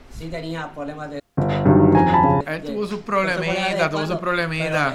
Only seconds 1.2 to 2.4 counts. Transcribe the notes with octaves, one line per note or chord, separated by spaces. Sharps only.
G1
G2 D#3 F#3
F2 G#5 A#5
A5 B5
C#3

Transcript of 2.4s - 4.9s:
Él de- tuvo sus problemitas, tuvo sus problemitas.